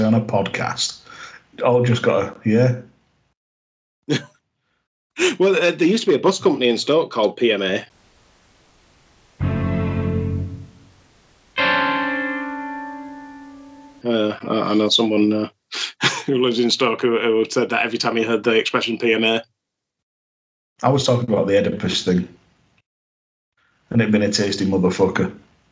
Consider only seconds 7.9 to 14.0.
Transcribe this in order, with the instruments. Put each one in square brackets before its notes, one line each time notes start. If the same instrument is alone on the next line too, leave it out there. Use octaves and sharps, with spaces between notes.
[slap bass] F#1 G#2 C#4 [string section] F2 A3
[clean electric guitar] C#4 D4 C5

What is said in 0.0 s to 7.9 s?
on a podcast. All just got a yeah. Well, uh, there used to be a bus company in Stoke called PMA.